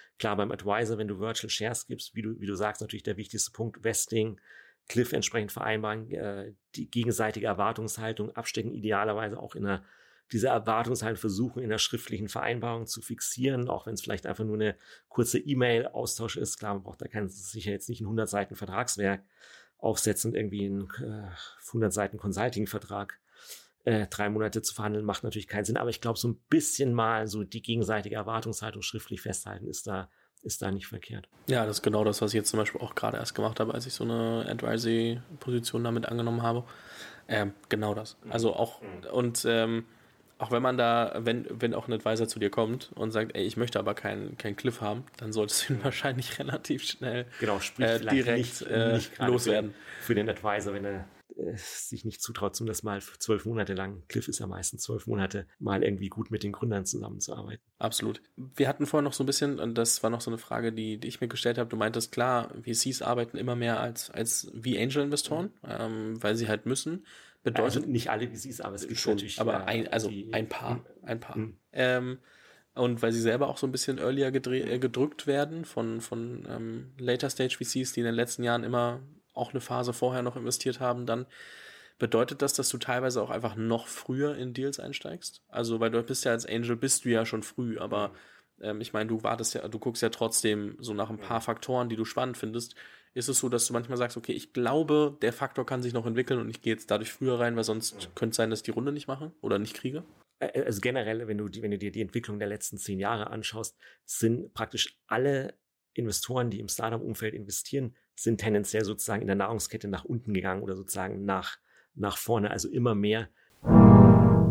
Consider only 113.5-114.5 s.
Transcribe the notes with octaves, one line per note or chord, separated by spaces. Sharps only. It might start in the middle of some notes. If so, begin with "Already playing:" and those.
G1 A#2 E3 G3 G#3 A#3